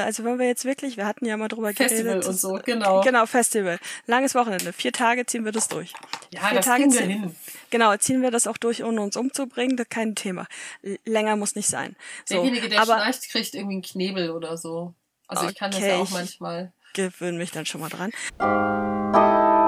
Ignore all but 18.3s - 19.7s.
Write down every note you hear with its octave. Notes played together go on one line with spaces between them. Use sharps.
G#2 G4 F5
E4 G4 A4 D#5